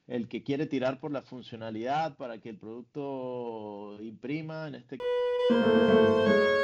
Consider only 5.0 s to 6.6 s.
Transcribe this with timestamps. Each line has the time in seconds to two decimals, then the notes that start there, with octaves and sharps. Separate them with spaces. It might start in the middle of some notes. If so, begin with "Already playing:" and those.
Already playing: B4
5.39 B4
5.49 A#3 C5
5.62 A3
5.75 A#3
5.88 A3
6.26 G#3 C#5